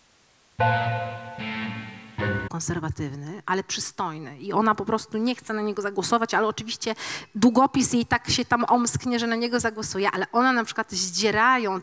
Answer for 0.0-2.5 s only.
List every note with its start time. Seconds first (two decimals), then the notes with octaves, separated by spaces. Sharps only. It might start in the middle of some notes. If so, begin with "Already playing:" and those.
0.60 A#2 C5 F5 A5 C6
1.39 A2
2.18 G#2 E4 G4 C5